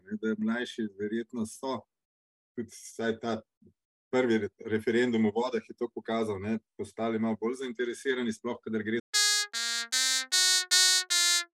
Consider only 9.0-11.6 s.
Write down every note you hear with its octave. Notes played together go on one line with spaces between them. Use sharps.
G#4
A#3
C4
F#4
F#4
F4